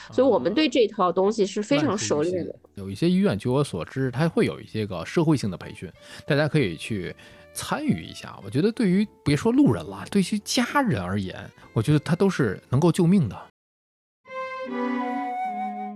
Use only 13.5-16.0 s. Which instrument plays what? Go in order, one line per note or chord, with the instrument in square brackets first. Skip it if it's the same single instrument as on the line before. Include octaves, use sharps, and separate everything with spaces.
[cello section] C5
[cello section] B3 C#4 B4 [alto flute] G4
[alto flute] F#5
[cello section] G#3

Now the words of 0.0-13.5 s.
所以我们对这套东西是非常熟练的。有一些医院，据我所知，它会有一些个社会性的培训，大家可以去。参与一下，我觉得对于别说路人了，对于家人而言，我觉得他都是能够救命的。